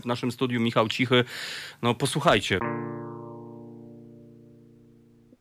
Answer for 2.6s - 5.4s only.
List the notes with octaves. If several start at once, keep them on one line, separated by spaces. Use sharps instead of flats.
A#2 D3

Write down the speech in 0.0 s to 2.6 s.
w naszym studiu Michał Cichy, no posłuchajcie,